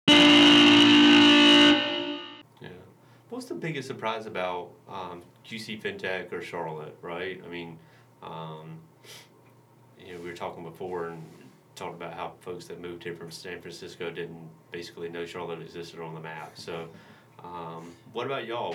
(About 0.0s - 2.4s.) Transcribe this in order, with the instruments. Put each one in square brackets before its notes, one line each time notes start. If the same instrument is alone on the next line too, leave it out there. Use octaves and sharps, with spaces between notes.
[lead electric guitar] D4 F4